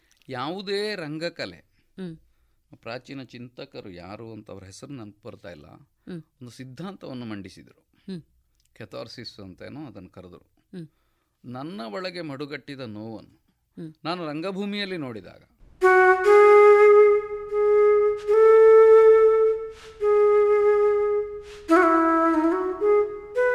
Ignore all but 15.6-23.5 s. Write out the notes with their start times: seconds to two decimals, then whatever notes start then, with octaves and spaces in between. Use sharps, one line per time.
15.82 F#4
16.25 G#4
17.50 G#4
18.28 G#4
18.34 A4
20.01 G#4
21.69 E4
21.76 F#4
21.83 E4
22.34 D#4
22.44 E4
22.52 F#4
22.80 G#4
23.36 B4